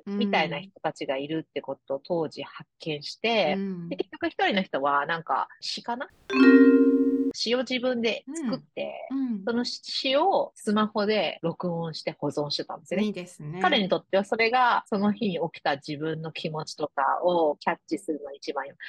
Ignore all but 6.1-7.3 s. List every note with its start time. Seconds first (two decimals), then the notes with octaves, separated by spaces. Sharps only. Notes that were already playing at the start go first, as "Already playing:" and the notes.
6.30 G4
6.33 C4
6.36 C#4
6.40 F4
6.43 A#4